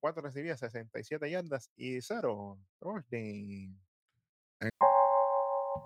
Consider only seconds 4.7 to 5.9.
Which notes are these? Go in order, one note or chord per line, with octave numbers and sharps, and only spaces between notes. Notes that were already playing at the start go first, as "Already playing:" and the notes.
C#5 G5 G#5 A#5 C6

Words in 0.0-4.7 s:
4 recibidas, 67 yardas y 0 touchdown. En